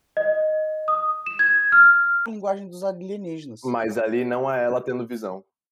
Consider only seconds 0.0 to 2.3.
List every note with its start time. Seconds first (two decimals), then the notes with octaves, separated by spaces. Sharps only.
0.17 D#5
0.88 D#6
1.26 E7
1.39 G#6
1.72 F6